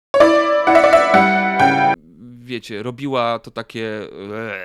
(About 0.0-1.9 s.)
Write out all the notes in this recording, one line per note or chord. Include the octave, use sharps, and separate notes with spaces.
C#5
E4 D5
E4 F#5
E5
D5
E5
G3 F#5
C#3 G5